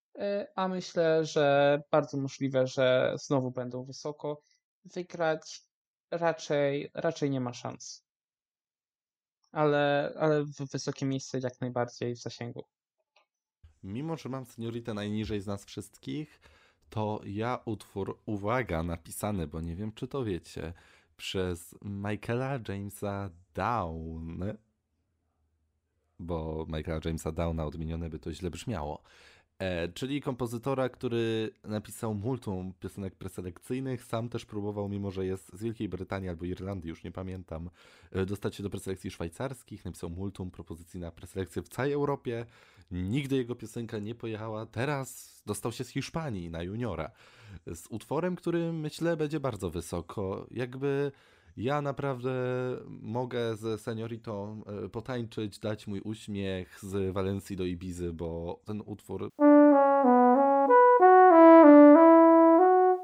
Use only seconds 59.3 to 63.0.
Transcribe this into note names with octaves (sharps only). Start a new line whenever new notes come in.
D4
C#4
B3
C#4
B4
F#4
E4
D4
E4
F#4